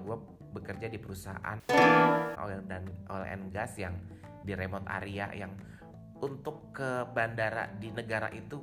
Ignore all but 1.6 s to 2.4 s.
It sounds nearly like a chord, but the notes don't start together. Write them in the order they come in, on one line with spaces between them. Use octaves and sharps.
B3 D4 E3 A#3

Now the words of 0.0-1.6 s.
gue bekerja di perusahaan